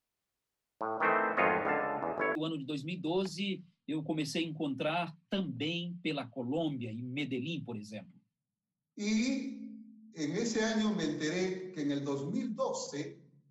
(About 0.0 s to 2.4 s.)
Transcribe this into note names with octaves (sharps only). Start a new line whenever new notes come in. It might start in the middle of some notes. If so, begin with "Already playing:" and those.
A2
D#3 E3 A3 C4 C5
G#1 F2 B3 F4 C#5 D#5
C#2 D3 F5 A5
E2
G1 E4 C#5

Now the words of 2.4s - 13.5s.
o ano de 2012, eu comecei a encontrar também pela Colômbia, em Medellín, por exemplo. Y en ese año me enteré que en el 2012